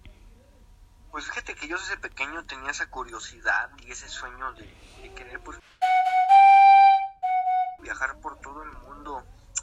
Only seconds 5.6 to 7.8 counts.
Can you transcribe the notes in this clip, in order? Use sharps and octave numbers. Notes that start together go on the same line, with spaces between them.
F#5
F#5
G5
F#5
F#5